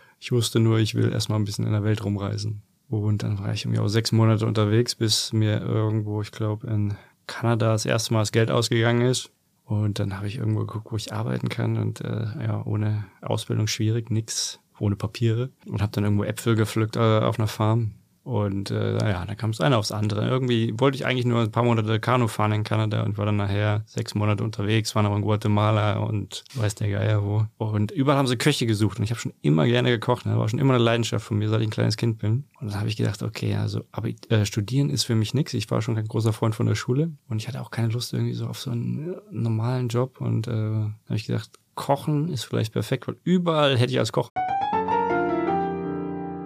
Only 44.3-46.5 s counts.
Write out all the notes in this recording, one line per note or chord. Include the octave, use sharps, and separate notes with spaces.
F#5
G5
G#5
F#2 A4 A5
A5
A#4 A#5
D3 F4 F5
E4 E5
F2 G4 G5
D3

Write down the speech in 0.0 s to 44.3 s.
Ich wusste nur, ich will erstmal ein bisschen in der Welt rumreisen. Und dann war ich irgendwie auch sechs Monate unterwegs, bis mir irgendwo, ich glaube, in Kanada das erste Mal das Geld ausgegangen ist. Und dann habe ich irgendwo geguckt, wo ich arbeiten kann. Und äh, ja, ohne Ausbildung schwierig, nix, ohne Papiere. Und habe dann irgendwo Äpfel gepflückt äh, auf einer Farm. Und äh, ja, dann kam es eine aufs andere. Irgendwie wollte ich eigentlich nur ein paar Monate Kanu fahren in Kanada und war dann nachher sechs Monate unterwegs, war noch in Guatemala und weiß der Geier wo. Und überall haben sie Köche gesucht und ich habe schon immer gerne gekocht. Ne? Das war schon immer eine Leidenschaft von mir, seit ich ein kleines Kind bin. Und dann habe ich gedacht, okay, also aber äh, studieren ist für mich nichts. Ich war schon kein großer Freund von der Schule und ich hatte auch keine Lust irgendwie so auf so einen normalen Job. Und äh, habe ich gedacht, Kochen ist vielleicht perfekt, weil überall hätte ich als Koch